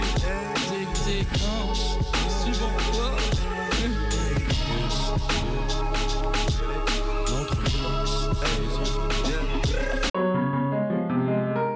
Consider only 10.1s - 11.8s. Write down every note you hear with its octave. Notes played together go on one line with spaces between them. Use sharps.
F#3 C#5
C#3
C#3
G#3
F3
C3
G#3
G#3
A#4